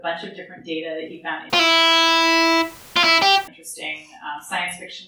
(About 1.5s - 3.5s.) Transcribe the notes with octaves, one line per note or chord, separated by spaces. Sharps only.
F4
E4
F4
E4
G4